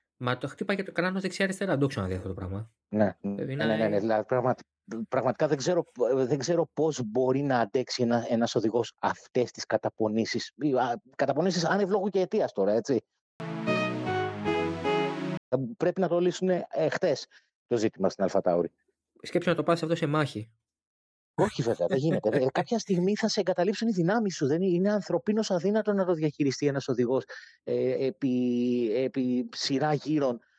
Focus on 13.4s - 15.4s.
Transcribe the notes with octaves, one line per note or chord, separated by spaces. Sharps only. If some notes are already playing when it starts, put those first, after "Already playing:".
Already playing: C#3 E3 A3
B2 F#3 A3 D#4 D#5
G#2 D#3 G#3 F#4
F#2 E3 B3 E4 G#4
D#3 F#3 C#4 E4 G#4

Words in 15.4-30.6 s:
Πρέπει να το λύσουν ε, χτες το ζήτημα στην Αλφατάουρη. Σκέψου να το πας αυτό σε μάχη. Όχι βέβαια, δεν γίνεται. Ε, κάποια στιγμή θα σε εγκαταλείψουν οι δυνάμεις σου. Δεν είναι ανθρωπίνω αδύνατο να το διαχειριστεί ένας οδηγός ε, επί, επί σειρά γύρων